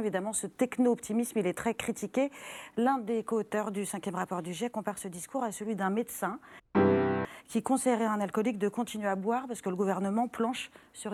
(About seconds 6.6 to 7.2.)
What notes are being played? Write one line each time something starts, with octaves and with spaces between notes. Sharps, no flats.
G2 C3 E3 B3 E4 G4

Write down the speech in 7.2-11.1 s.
qui conseillerait à un alcoolique de continuer à boire parce que le gouvernement planche sur